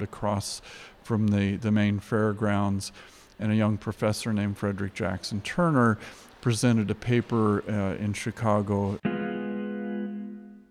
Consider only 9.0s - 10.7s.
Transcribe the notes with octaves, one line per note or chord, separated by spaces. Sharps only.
G#3 B3 F4